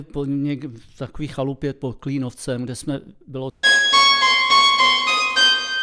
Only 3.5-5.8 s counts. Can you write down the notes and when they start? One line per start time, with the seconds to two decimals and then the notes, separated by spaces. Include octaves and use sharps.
3.64 G#6
3.93 C#6
4.22 C6
4.50 C#6
4.79 C6
5.07 D#6
5.36 G6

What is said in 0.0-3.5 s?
po něk, takový chalupě pod Klínovcem, kde jsme, bylo